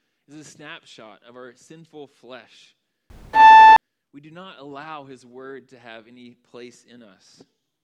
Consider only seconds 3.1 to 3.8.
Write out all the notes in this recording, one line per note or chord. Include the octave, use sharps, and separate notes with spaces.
A5